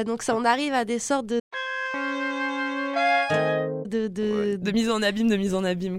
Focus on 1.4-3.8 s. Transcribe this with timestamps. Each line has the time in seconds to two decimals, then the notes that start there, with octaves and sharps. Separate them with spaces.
1.54 C5 G#6
1.94 C#4
2.96 F5 G#5
3.30 D#3 A3 C4 D#5